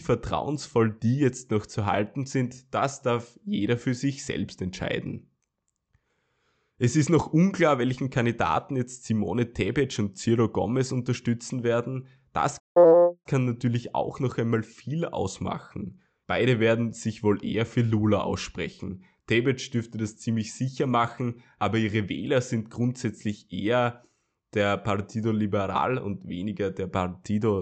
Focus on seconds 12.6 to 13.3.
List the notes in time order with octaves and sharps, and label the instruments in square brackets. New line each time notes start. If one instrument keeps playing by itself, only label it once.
[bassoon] F3
E3
F3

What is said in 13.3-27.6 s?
kann natürlich auch noch einmal viel ausmachen. Beide werden sich wohl eher für Lula aussprechen. Tabbage dürfte das ziemlich sicher machen, aber ihre Wähler sind grundsätzlich eher der Partido Liberal und weniger der Partido